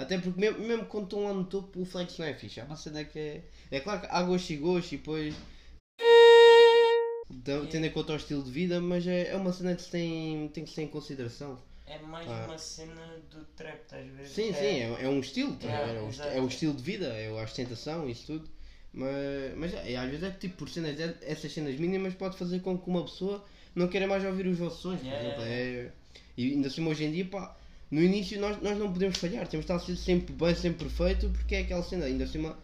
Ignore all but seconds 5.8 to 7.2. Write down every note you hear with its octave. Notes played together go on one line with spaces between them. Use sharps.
A#4